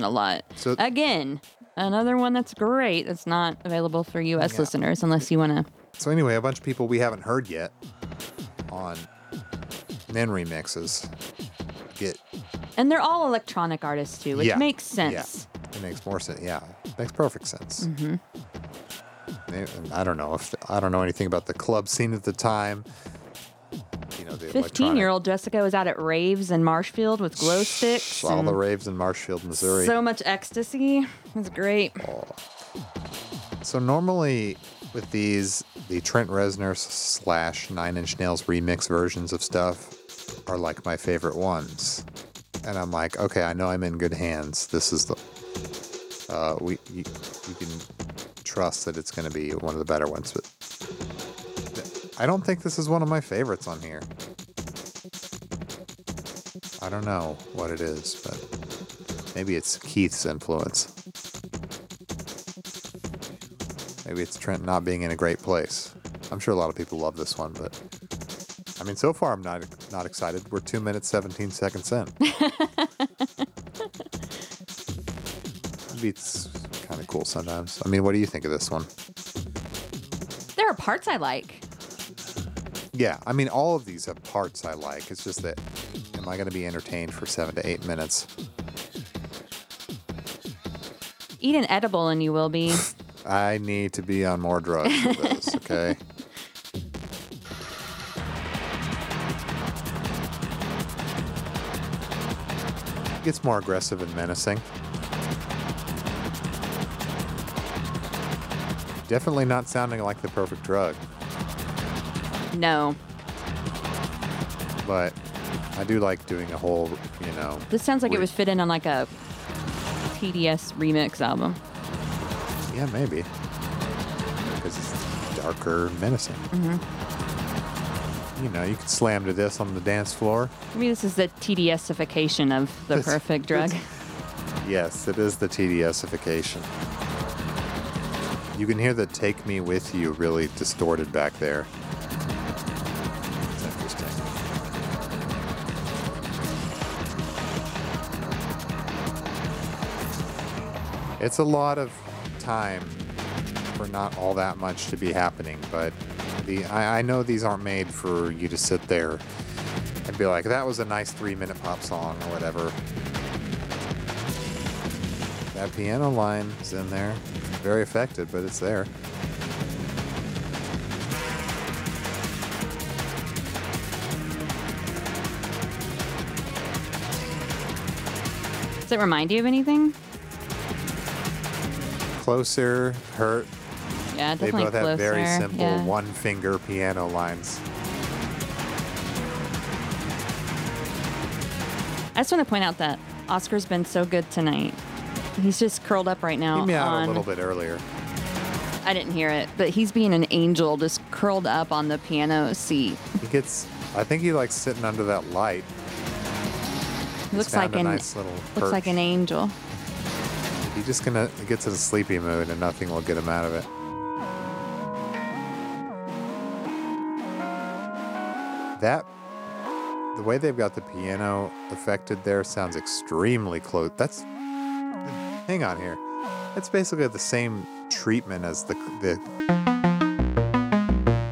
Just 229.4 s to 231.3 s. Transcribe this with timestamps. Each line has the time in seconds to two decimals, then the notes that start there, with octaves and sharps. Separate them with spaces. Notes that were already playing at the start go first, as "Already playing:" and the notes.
Already playing: D#4
229.49 F3
229.67 B3
229.84 F3
230.01 D#4
230.19 B1
230.37 A#2
230.54 B3
230.72 G#3
230.89 B1
231.07 A#2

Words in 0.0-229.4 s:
a lot. So- Again, another one that's great that's not available for US Yeah. listeners unless you want to. So anyway, a bunch of people we haven't heard yet on NIN remixes get And they're all electronic artists too, which Yeah. makes sense. Yeah, it makes more sense. Yeah, makes perfect sense. Mm-hmm. I don't know if I don't know anything about the club scene at the time. Know, the 15 year old Jessica was out at raves in Marshfield with glow sticks. all the raves in Marshfield, Missouri. So much ecstasy. It was great. So normally with these, the Trent Reznor slash Nine Inch Nails remix versions of stuff are like my favorite ones, and I'm like, okay, I know I'm in good hands. This is the uh, we you, you can trust that it's going to be one of the better ones, but I don't think this is one of my favorites on here. I don't know what it is, but maybe it's Keith's influence. Maybe it's Trent not being in a great place. I'm sure a lot of people love this one, but I mean, so far I'm not not excited. We're two minutes seventeen seconds in. Maybe it's kind of cool sometimes. I mean, what do you think of this one? There are parts I like. Yeah, I mean, all of these have parts I like. It's just that, am I going to be entertained for seven to eight minutes? Eat an edible and you will be. I need to be on more drugs for this, okay? Gets more aggressive and menacing. Definitely not sounding like the perfect drug, No. but I do like doing a whole, you know. This sounds like it was fit in on like a TDS remix album. Yeah, maybe. Because it's darker, menacing. Mm-hmm. You know, you could slam to this on the dance floor. Maybe this is the TDSification of the It's- perfect drug. Yes, it is the TDSification. You can hear the "Take Me with You" really distorted back there. It's a lot of time for not all that much to be happening, but the I, I know these aren't made for you to sit there and be like, "That was a nice three-minute pop song" or whatever. That piano line is in there. Very affected, but it's there. Does it remind you of anything? Closer, hurt. Yeah, definitely They both closer. have very simple yeah. one finger piano lines. I just want to point out that Oscar's been so good tonight. He's just curled up right now. He meowed on, a little bit earlier. I didn't hear it, but he's being an angel, just curled up on the piano seat. He gets, I think he likes sitting under that light. He looks like an nice little looks like an angel. He just gonna get to a sleepy mood and nothing will get him out of it. That the way they've got the piano affected there sounds extremely close. That's hang on here. It's basically the same treatment as the the